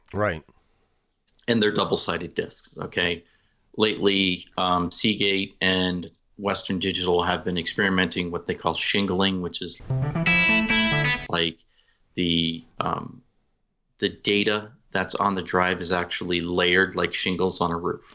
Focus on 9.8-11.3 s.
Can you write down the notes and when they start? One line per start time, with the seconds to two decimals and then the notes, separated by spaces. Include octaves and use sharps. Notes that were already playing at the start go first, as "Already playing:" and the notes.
9.90 C3
10.02 D3
10.15 E3
10.27 F3 E4
10.49 A3
10.70 A3 E4
10.91 D3
11.05 B3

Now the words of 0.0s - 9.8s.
Right. And they're double sided discs. Okay. Lately, um, Seagate and Western Digital have been experimenting what they call shingling, which is